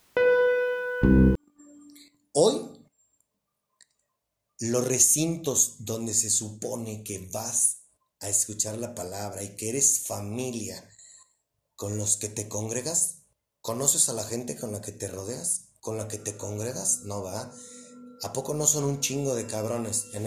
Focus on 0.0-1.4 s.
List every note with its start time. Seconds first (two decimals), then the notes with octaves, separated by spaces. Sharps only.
0.17 B4
1.03 C2